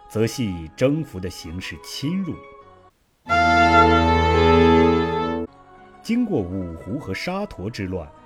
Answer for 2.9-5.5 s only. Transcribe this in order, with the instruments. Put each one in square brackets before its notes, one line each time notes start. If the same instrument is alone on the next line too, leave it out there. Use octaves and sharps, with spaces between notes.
[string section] E2 A4 [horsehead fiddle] F5
[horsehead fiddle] G#4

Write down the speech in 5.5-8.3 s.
经过五胡和沙陀之乱，